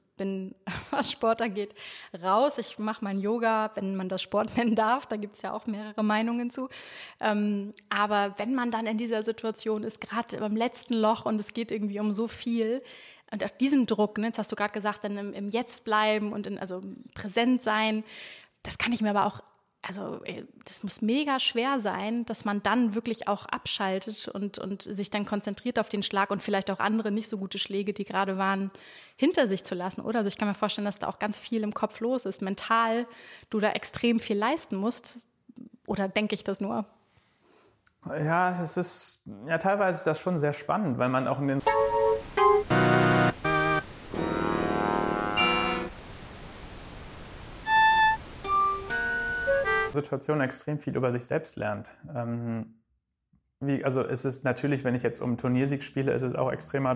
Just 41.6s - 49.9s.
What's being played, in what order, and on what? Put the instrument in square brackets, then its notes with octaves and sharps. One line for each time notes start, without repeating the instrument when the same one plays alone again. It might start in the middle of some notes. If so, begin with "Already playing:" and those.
[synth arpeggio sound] A4 C#5 A#5
G4 G#4 C6
[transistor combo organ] B2 D#3 F#3 F4
D#3 G4 D6
[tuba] D#1 [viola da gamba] F2 E3 [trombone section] G#2
[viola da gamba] F#3 B3 F4 [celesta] E6 D7 F7
[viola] A5
[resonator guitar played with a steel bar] G4
[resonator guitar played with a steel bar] A#3 [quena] F#6
[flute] C#5
[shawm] G4 [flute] A4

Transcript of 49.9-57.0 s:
Situationen extrem viel über sich selbst lernt. Ähm wie, also es ist natürlich, wenn ich jetzt um Turniersieg spiele, ist es auch extremer